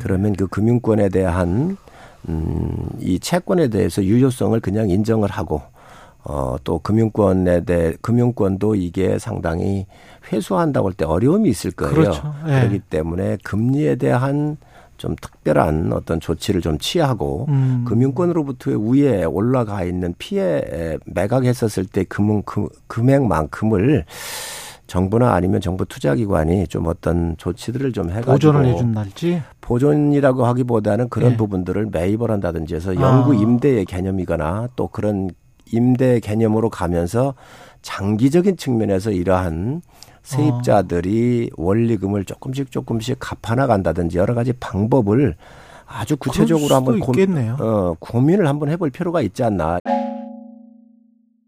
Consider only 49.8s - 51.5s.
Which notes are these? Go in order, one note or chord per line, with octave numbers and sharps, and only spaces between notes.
A3 B3 C#5 E5 F#5 G#5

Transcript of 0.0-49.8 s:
그러면 그 금융권에 대한 음, 이 채권에 대해서 유효성을 그냥 인정을 하고 어, 또 금융권에 대해 금융권도 이게 상당히 회수한다고 할 때 어려움이 있을 거예요. 그렇죠. 예. 그렇기 때문에 금리에 대한 좀 특별한 어떤 조치를 좀 취하고 음. 금융권으로부터의 위에 올라가 있는 피해 매각했었을 때 금융 금, 금액만큼을 정부나 아니면 정부 투자기관이 좀 어떤 조치들을 좀 해가지고 보존을 해준날지 보존이라고 하기보다는 그런 네. 부분들을 매입을 한다든지 해서 영구 아. 임대의 개념이거나 또 그런 임대 개념으로 가면서 장기적인 측면에서 이러한 세입자들이 원리금을 조금씩 조금씩 갚아나간다든지 여러 가지 방법을 아주 구체적으로 한번 고, 어, 고민을 한번 해볼 필요가 있지 않나.